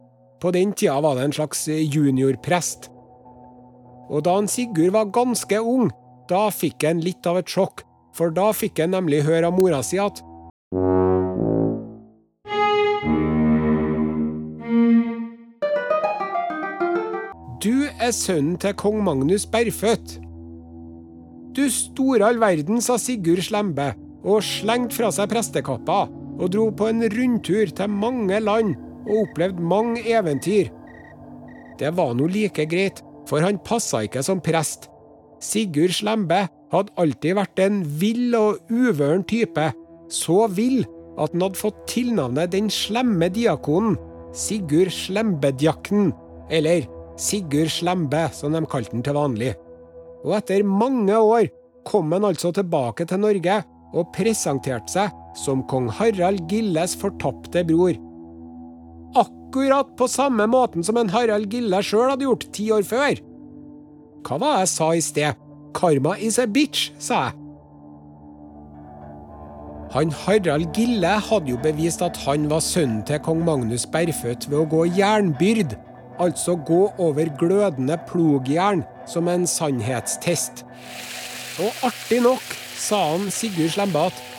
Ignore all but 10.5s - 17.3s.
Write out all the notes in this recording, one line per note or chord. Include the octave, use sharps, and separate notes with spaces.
F#2
A1
G#4
D#2
A#3
D5
B4
D#5
G#5
G4
F5
D#4
G4
F4
A4
G4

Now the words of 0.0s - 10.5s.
På den tida var det en slags juniorprest. Og da han Sigurd var ganske ung, da fikk han litt av et sjokk, for da fikk han nemlig høre av mora si at